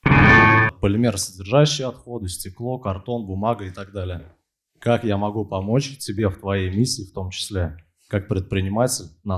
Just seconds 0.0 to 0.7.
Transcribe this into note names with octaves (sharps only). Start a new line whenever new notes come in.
C3
C#3
F2
A2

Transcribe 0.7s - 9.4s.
полимеросодержащие отходы, стекло, картон, бумага и так далее. Как я могу помочь тебе в твоей миссии, в том числе, как предприниматель, на